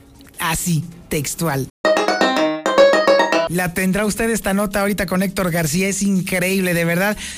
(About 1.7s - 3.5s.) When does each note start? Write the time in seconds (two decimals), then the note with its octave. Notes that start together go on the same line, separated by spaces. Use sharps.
1.85 D#5
1.97 G#4
2.08 F#5
2.21 C4
2.36 D#3
2.66 C5
2.78 C#5
2.93 D#5
3.07 C#5
3.19 A#5
3.32 E3